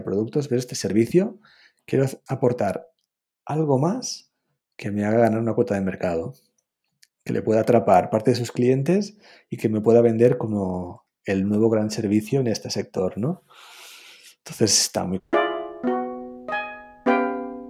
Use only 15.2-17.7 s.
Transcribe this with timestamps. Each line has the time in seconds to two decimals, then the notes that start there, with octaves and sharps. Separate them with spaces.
15.33 E4 F4 G#4 D5
15.84 B3 F#4
16.48 D#5 G#5
17.06 B3 C#4 G4 B4 F5 G5